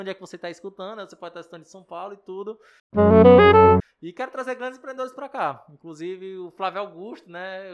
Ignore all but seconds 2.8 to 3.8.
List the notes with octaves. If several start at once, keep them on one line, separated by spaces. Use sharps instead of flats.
F#2 G#3
A3
B3
G#4
A4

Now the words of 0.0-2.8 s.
onde é que você está escutando, né? você pode estar escutando em São Paulo e tudo.